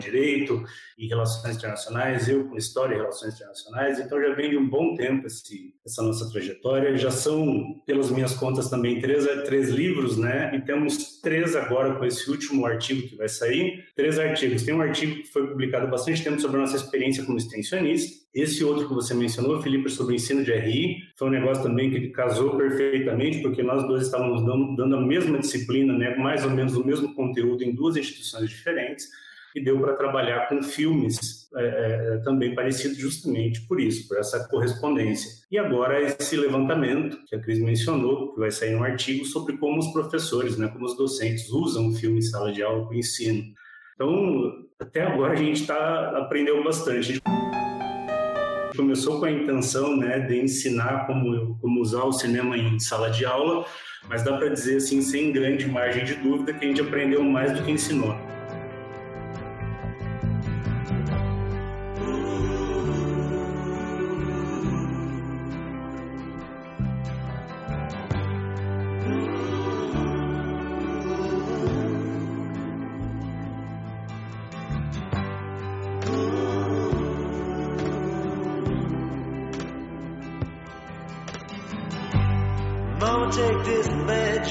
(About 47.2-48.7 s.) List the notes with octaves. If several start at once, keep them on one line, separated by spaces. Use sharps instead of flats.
B2 G3 A5
G#5
G5
D#5
D5
D5